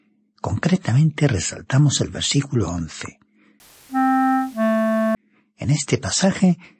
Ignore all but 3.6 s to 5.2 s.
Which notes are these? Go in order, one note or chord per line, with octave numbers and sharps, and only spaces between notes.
C4
A3